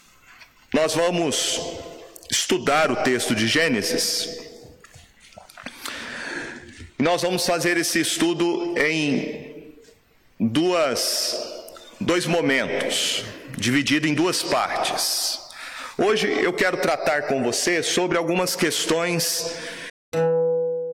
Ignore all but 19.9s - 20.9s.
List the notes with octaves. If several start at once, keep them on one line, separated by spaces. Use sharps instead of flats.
E3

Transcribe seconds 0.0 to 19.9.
Nós vamos estudar o texto de Gênesis. Nós vamos fazer esse estudo em duas, dois momentos, dividido em duas partes. Hoje eu quero tratar com você sobre algumas questões